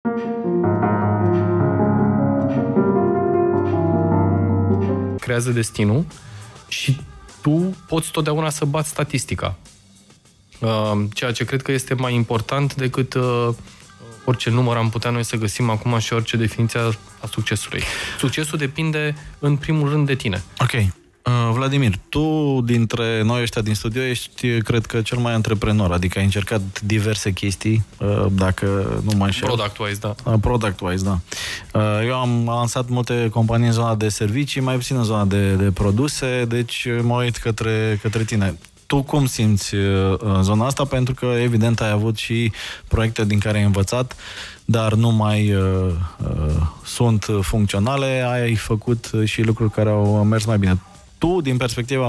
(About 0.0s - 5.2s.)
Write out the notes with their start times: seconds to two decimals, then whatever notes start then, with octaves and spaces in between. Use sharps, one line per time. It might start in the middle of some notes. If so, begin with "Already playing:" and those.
0.05 A#3
0.25 A#3
0.44 F3
0.64 G#2
0.82 G#2
1.02 G#2
1.21 F3
1.41 F3
1.60 C#2
1.79 G#3
1.99 G#3
2.18 C#3
2.37 C3
2.56 A#3
2.76 G3
2.95 F4
3.15 F4
3.34 F4
3.53 G2
3.73 E3
3.92 A#3
4.11 G2
4.30 A#3
4.49 G2
4.70 G3
4.89 C4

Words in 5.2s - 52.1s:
creează destinul și tu poți totdeauna să bați statistica. Uh, ceea ce cred că este mai important decât uh, orice număr am putea noi să găsim acum și orice definiție a succesului. Succesul depinde în primul rând de tine. Ok. Uh, Vladimir, tu dintre noi ăștia din studio ești, cred că, cel mai antreprenor, adică ai încercat diverse chestii, uh, dacă nu mă înșel. Product-wise, da. Uh, product-wise, da. Eu am lansat multe companii în zona de servicii, mai puțin în zona de, de produse, deci mă uit către, către tine tu cum simți uh, zona asta? Pentru că, evident, ai avut și proiecte din care ai învățat, dar nu mai uh, uh, sunt funcționale, ai făcut și lucruri care au mers mai bine tu, din perspectiva